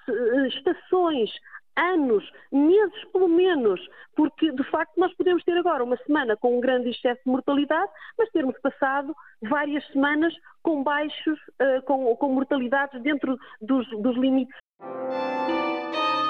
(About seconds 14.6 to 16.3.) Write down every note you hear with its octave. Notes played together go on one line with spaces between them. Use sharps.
A1 C3 F3 G3 C4
F#2 D4 A5
B3 E4 D5 F#7
C#3 D#4 C5 D#5 A5